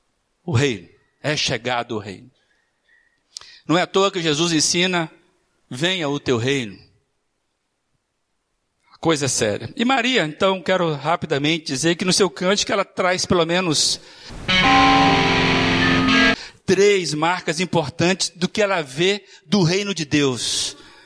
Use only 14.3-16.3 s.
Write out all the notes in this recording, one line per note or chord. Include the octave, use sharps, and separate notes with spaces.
F#3
F2 A2 C#4 G5 C6
G4
C4 D#6 A6
A3 A#3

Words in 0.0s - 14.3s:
o reino. É chegado o reino. Não é à toa que Jesus ensina, venha o teu reino. A coisa é séria. E Maria, então, quero rapidamente dizer que no seu cântico ela traz pelo menos